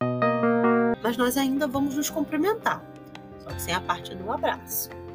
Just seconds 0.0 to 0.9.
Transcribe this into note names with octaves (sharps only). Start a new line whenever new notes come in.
B2 D#5
A#3 D#5
A#3
A#3 F#4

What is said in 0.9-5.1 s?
Mas nós ainda vamos nos cumprimentar, só que sem a parte do abraço,